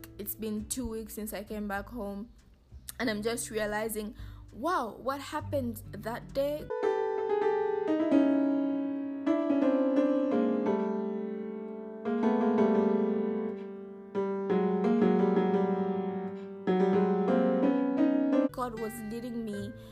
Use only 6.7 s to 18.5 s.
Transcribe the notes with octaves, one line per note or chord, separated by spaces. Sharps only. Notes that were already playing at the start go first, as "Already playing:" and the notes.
Already playing: A4 B4
G4 A4
A4
G#4
G4 A4
D#4
E4
C#4 D#4
D4 E4
C#4
C4 D4
C4 D4
G#3 A#3
G3 A3
G#3 A#3
A3 B3
G#3 A#3
G3 A3
G3
G3
F#3 G#3
G#3 A#3
F#3 G#3
G3
F#3
G3
F#3
G3
F#3 G#3
A#3 C4
B3 C#4
C#4 D#4
C4 D4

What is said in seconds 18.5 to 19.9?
God was leading me